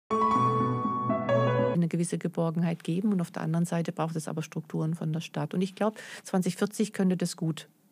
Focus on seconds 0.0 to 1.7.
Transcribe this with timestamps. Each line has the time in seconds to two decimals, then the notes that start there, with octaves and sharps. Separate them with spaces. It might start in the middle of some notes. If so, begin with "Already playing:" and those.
0.10 A3 C#6
0.21 B5
0.31 B2 C#6
0.60 B2
0.85 B2
1.09 B2 E5
1.29 C#5
1.35 A3
1.47 B4
1.59 B2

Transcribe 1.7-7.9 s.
eine gewisse Geborgenheit geben. Und auf der anderen Seite braucht es aber Strukturen von der Stadt. Und ich glaube, 2040 könnte das gut.